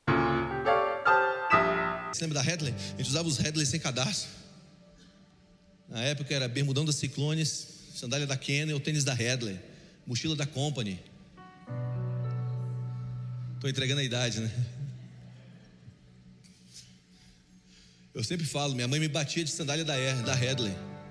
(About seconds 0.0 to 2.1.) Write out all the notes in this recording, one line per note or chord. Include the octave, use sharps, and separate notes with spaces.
D2 A#2 C#3
G4
G4 A4 C#5 D5 F5
G4 C5 A5 D#6 F6
A#1 G3 E5 D#6 B6 E7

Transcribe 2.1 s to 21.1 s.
Você lembra da Headley? A gente usava os Headley sem cadastro. Na época era bermudão da Ciclones, sandália da Canon, o tênis da Headley, mochila da Company. Estou entregando a idade, né? Eu sempre falo, minha mãe me batia de sandália da, da Headley.